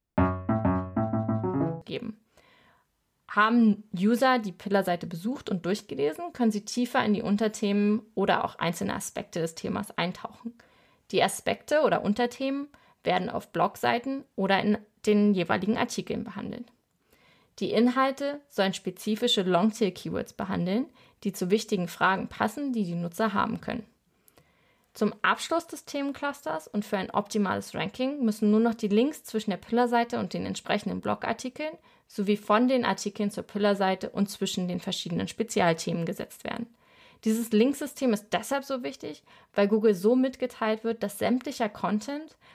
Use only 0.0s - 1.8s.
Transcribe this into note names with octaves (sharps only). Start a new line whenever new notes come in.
F#2
A2
F#2
A2
A2
A2
F#3
C#3
E3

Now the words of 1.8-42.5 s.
geben. Haben User die Pillar-Seite besucht und durchgelesen, können sie tiefer in die Unterthemen oder auch einzelne Aspekte des Themas eintauchen. Die Aspekte oder Unterthemen werden auf Blogseiten oder in den jeweiligen Artikeln behandelt. Die Inhalte sollen spezifische Longtail-Keywords behandeln, die zu wichtigen Fragen passen, die die Nutzer haben können. Zum Abschluss des Themenclusters und für ein optimales Ranking müssen nur noch die Links zwischen der Pillarseite und den entsprechenden Blogartikeln sowie von den Artikeln zur Pillarseite und zwischen den verschiedenen Spezialthemen gesetzt werden. Dieses Linksystem ist deshalb so wichtig, weil Google so mitgeteilt wird, dass sämtlicher Content